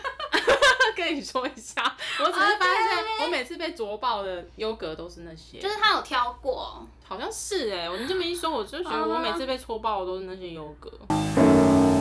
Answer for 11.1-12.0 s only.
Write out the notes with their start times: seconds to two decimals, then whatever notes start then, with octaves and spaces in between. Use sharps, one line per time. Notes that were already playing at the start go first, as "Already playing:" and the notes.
Already playing: G#1 A5
11.37 F#2 D#3 A3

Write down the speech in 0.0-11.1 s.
跟你说一下，我只是发现我每次被啄爆的优格都是那些，就是他有挑过，好像是哎、欸，你这么一说，我就觉得我每次被戳爆的都是那些优格。